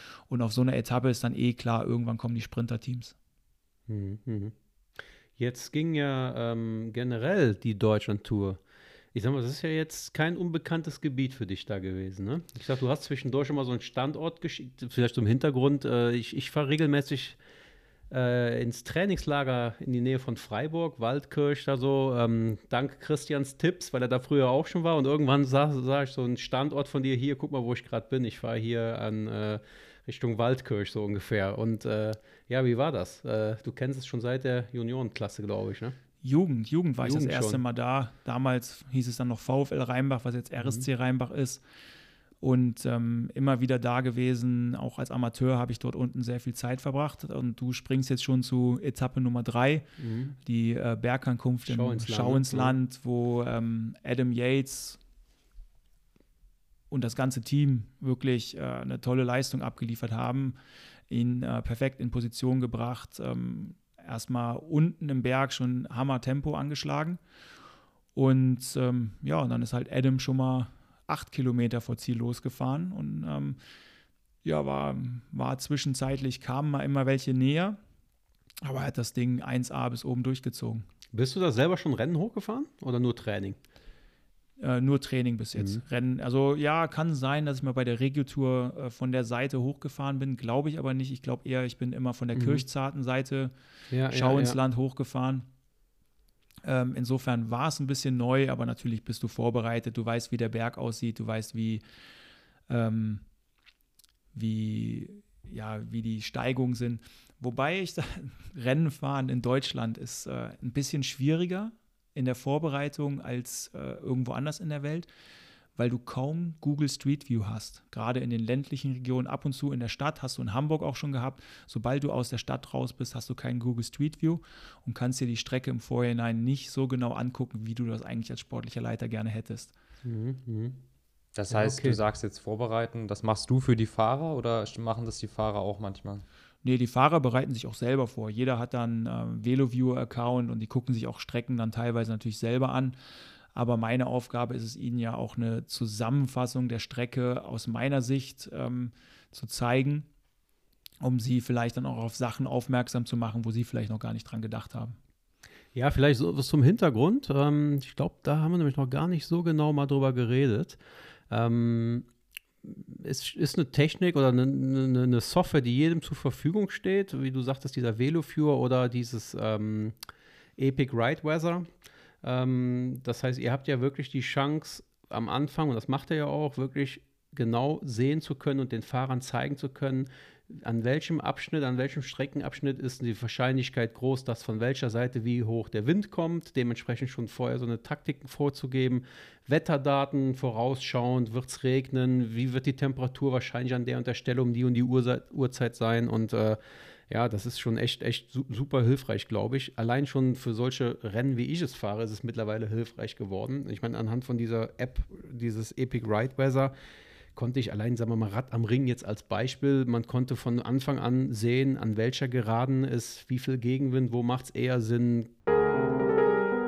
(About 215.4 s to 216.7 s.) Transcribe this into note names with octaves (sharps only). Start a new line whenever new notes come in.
D2 G#4 A#4
C3
G3 A#4
A4
G#4 A#4
G3
B3